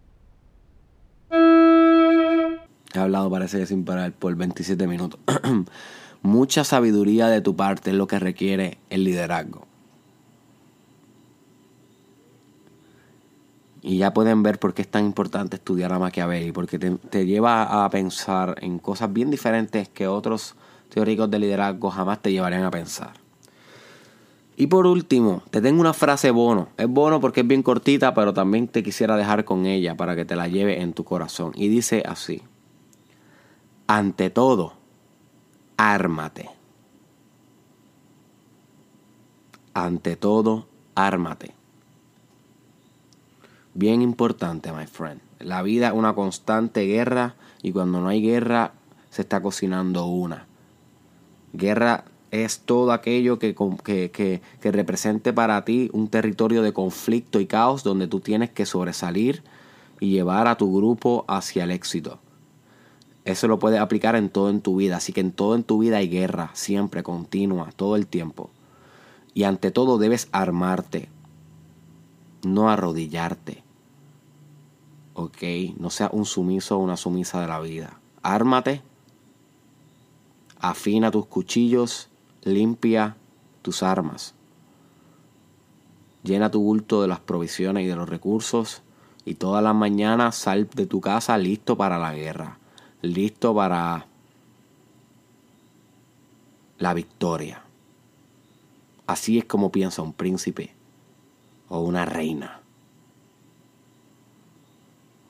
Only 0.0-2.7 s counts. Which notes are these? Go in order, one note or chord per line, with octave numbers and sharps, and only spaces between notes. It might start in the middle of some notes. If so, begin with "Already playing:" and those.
E4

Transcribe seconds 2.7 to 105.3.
he hablado parece que sin parar por 27 minutos. Mucha sabiduría de tu parte es lo que requiere el liderazgo. Y ya pueden ver por qué es tan importante estudiar a Machiavelli, porque te, lleva a pensar en cosas bien diferentes que otros teóricos de liderazgo jamás te llevarían a pensar. Y por último, te tengo una frase bono. Es bono porque es bien cortita, pero también te quisiera dejar con ella para que te la lleve en tu corazón. Y dice así. Ante todo, ármate. Ante todo, ármate. Bien importante, my friend. La vida es una constante guerra y cuando no hay guerra se está cocinando una. Guerra es todo aquello que, que, que, represente para ti un territorio de conflicto y caos donde tú tienes que sobresalir y llevar a tu grupo hacia el éxito. Eso lo puedes aplicar en todo en tu vida. Así que en todo en tu vida hay guerra, siempre, continua, todo el tiempo. Y ante todo debes armarte, no arrodillarte. ¿Ok? No sea un sumiso o una sumisa de la vida. Ármate, afina tus cuchillos, limpia tus armas. Llena tu bulto de las provisiones y de los recursos y todas las mañanas sal de tu casa listo para la guerra listo para la victoria. Así es como piensa un príncipe o una reina.